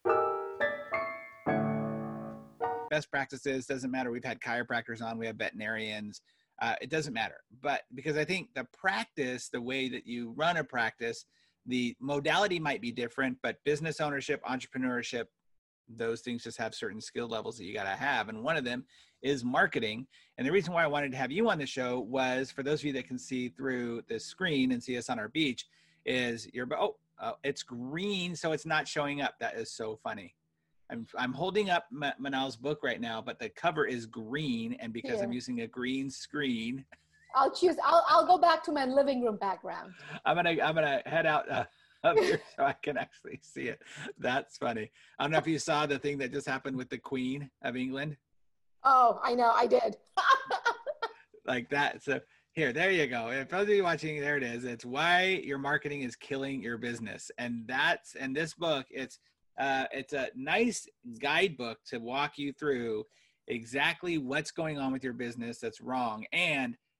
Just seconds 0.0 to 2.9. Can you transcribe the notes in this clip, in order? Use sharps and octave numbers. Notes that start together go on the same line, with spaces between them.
G4 A4 A#4 D#5 G#5 E6
D5 G#6 A6 B6
E5 C#6 C7 C#7
A1 D3 A3 F#5 G#6 C#7
A#4 F#5 A#5